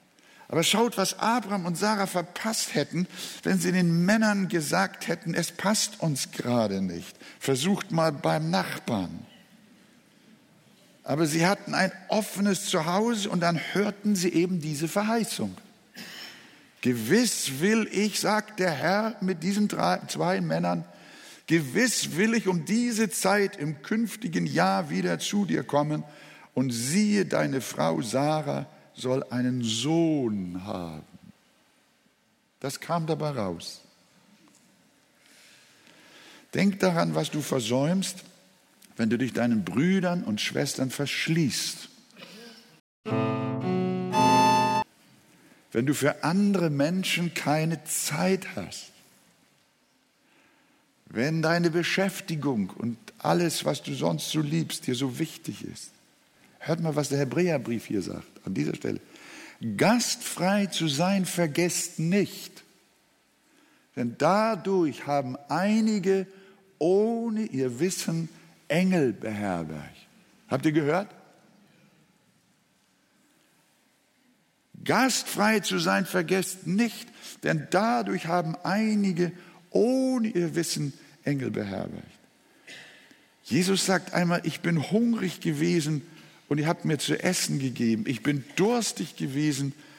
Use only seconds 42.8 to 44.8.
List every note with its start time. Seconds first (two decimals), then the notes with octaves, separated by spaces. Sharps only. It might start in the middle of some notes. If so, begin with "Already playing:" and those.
43.06 A2 C3
43.61 F#3
44.12 F2 B2 G#3 A5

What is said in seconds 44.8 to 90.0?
wenn du für andere Menschen keine Zeit hast, wenn deine Beschäftigung und alles, was du sonst so liebst, dir so wichtig ist. Hört mal, was der Hebräerbrief hier sagt, an dieser Stelle. Gastfrei zu sein, vergesst nicht, denn dadurch haben einige ohne ihr Wissen Engel beherbergt. Habt ihr gehört? Gastfrei zu sein, vergesst nicht, denn dadurch haben einige ohne ihr Wissen Engel beherbergt. Jesus sagt einmal, ich bin hungrig gewesen und ihr habt mir zu essen gegeben. Ich bin durstig gewesen,